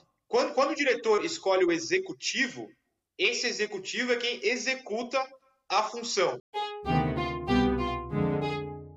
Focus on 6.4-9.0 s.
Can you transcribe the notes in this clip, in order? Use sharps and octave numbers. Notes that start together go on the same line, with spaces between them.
G#4
D2 C3 D#3 B3 G4
F4
C2 B2 B3 G4
F4
F2 D3 G#3
G#4